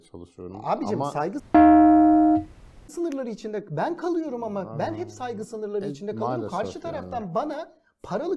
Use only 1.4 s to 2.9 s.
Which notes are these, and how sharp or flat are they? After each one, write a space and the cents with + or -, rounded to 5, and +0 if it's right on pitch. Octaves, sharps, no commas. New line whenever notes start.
D#4 +0 F5 +0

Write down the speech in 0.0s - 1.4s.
çalışıyorum. Abicim ama saygı